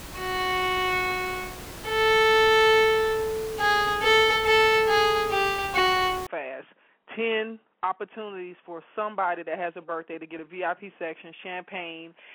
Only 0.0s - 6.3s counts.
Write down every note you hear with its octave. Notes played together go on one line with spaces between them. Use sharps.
F#4
A4
G#4
A4
A4
G#4
G4
F#4